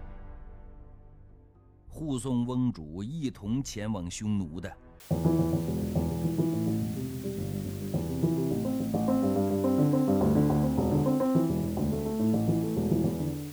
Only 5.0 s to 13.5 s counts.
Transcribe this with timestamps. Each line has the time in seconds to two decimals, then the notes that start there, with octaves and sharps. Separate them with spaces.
5.11 E2
5.25 E3
5.39 E2
5.53 E2
5.67 E1
5.81 E1
5.95 E2
6.10 E1
6.24 E3
6.38 E3
6.52 A2
6.67 A1
6.80 E1
6.95 C3
7.09 E1
7.24 G3
7.38 G1
7.51 G2
7.65 G1
7.81 G2
7.94 E2
8.08 C3
8.23 E3
8.36 C3
8.51 A1
8.65 C4
8.79 A1
8.94 A1
9.08 C4
9.22 G2
9.35 G2
9.50 G2
9.64 C4
9.78 D3
9.93 C4
10.07 G2
10.21 D2
10.35 D3
10.50 D2
10.63 C4
10.77 E1
10.91 D3
11.06 C4
11.20 C4
11.35 E3
11.49 E1
11.62 E1
11.77 D2
11.91 A3
12.05 A3
12.19 A2
12.33 A1
12.48 E3
12.62 A3
12.76 E1
12.91 E3
13.04 E2
13.19 D3